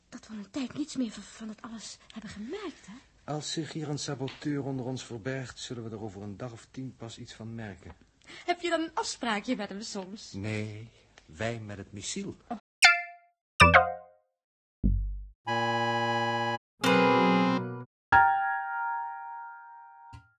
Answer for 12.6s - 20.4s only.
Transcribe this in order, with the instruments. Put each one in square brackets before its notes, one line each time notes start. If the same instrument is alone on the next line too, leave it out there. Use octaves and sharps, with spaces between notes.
[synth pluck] F5 A6 C7 D7 E7
F2 B4 D5 D6 E7
C5 D#5 F5 F#5
G1
[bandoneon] A#2 G#5 B5
[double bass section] B2 F#3 [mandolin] A#3 B4 [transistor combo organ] C4 [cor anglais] G#4
[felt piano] G5 A#5 F6 G#6 A6